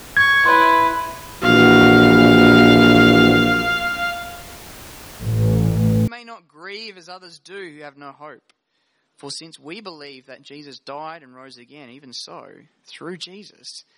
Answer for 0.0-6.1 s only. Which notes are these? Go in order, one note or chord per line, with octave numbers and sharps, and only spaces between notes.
C#6 G#6
E4 B4 C#5 C6
A#1 E3 F#4 F5
A1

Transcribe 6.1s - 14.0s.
may not grieve as others do who have no hope. For since we believe that Jesus died and rose again, even so, through Jesus,